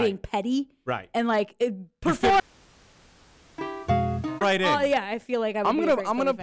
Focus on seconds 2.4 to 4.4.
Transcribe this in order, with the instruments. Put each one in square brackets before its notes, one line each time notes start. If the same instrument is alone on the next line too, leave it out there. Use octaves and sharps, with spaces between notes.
[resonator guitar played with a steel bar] E4 G4
[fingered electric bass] F2 B2 G#3 [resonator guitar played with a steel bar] F#4 G#4 F5
[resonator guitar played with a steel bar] C3 D#4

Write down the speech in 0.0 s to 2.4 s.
being petty. Right. And like it, perform.